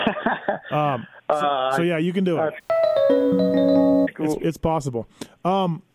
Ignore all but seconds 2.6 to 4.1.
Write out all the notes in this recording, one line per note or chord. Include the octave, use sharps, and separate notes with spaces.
E5
D#5
C#5
C#4 B4
F#3
D#5
C#4 C#5
D#5
C#4